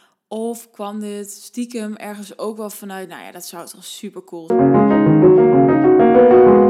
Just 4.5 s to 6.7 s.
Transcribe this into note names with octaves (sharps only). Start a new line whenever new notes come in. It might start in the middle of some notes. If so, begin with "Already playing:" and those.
Already playing: F#3 A#3
C#3
G#3
D#4
D#3
F#3
A#3
C#3
D#4
F#4
A#3
B3
F#4
G#3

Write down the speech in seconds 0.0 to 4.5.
Of kwam dit stiekem ergens ook wel vanuit, nou ja, dat zou toch super cool